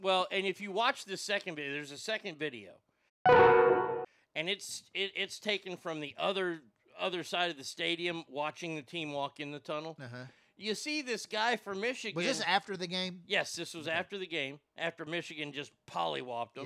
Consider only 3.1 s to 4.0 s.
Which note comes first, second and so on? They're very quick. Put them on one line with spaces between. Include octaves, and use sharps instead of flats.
F#5 B4 A#4 A5 F#4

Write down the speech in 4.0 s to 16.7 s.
and it's it, it's taken from the other other side of the stadium, watching the team walk in the tunnel. Uh-huh. You see this guy from Michigan. Was this after the game? Yes, this was after the game, after Michigan just pollywopped them.